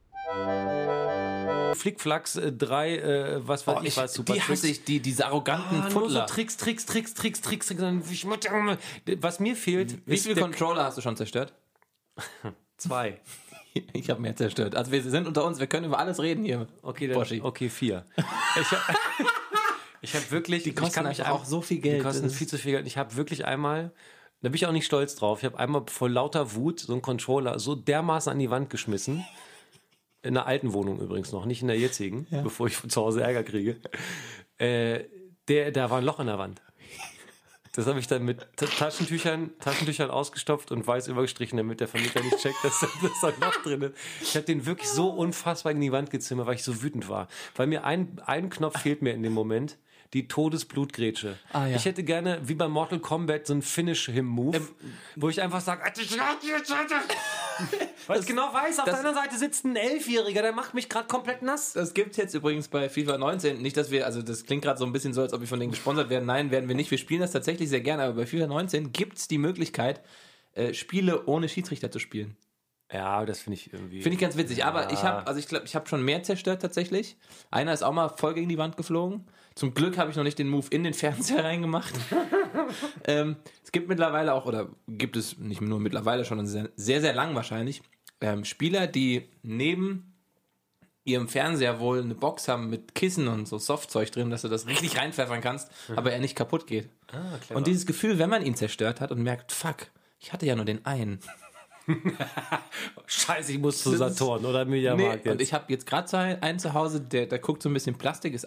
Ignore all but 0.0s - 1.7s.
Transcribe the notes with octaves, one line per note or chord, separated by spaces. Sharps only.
G5
G2 B4 E5
D5 G5
D3 D5 G5
B4 E5
G2 D5 G5
D3 B4 E5